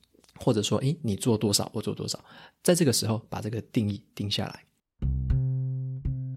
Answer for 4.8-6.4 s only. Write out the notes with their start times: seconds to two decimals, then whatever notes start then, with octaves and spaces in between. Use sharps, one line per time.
5.02 C2
5.30 C3
6.05 C3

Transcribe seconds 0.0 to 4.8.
或者说，诶，你做多少，我做多少？在这个时候把这个定义定下来，